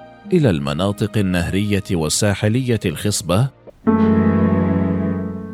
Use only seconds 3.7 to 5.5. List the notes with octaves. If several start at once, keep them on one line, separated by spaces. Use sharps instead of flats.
F#2 E3 G#3 A3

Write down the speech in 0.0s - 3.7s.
إلى المناطق النهرية والساحلية الخصبة